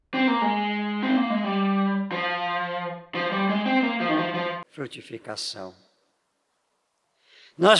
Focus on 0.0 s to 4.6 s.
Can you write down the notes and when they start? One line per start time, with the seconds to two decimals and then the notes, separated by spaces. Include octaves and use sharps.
0.14 C4
0.28 A#3
0.42 G#3
1.03 C4
1.17 A#3
1.30 G#3
1.44 G3
2.12 F3
3.15 F3
3.32 G3
3.49 G#3
3.66 C4
3.83 A#3
4.00 F3
4.09 D#3
4.17 F3
4.34 F3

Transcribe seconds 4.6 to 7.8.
frutificação. Nós